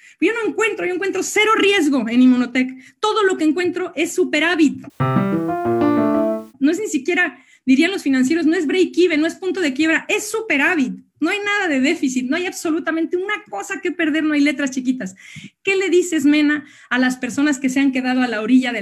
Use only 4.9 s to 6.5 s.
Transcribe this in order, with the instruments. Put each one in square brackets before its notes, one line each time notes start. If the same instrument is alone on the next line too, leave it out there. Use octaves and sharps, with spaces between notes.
[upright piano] C3
G3
E3
F4
A#2
D4
A3
E4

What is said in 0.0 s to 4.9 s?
Yo no encuentro, yo encuentro cero riesgo en Inmunotech. Todo lo que encuentro es superávit.